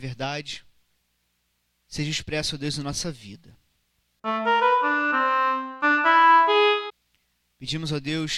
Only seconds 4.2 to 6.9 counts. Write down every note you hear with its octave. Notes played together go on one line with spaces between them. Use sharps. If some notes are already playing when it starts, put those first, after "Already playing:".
A3
A#4
B4
D4
C4
D4
E4
G#4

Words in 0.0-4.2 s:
verdade, seja expresso, a Deus, na nossa vida.